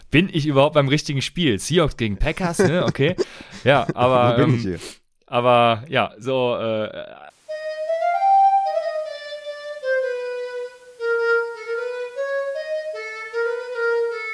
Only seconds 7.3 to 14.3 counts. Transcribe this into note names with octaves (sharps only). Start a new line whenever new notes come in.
D#5
E5
F5
G5
D#5
E5
D#5
D5
D5
C5
B4
A#4
A#4
A4
A#4
B4
C#5
D#5
A4
A#4
B4
B4
B4
A#4
A4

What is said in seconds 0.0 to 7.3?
Bin ich überhaupt beim richtigen Spiel? Seahawks gegen Packers, ne? Okay. Ja. Ja, aber. ähm, aber ja, so, äh,